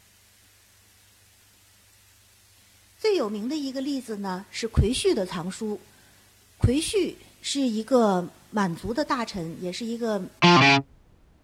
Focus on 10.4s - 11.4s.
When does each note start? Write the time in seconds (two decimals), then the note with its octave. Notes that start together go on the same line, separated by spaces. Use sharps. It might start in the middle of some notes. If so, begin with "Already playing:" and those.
10.44 F3
10.56 C3
10.61 C#3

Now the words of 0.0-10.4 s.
最有名的一个例子呢，是奎旭的藏书。奎旭是一个满族的大臣，也是一个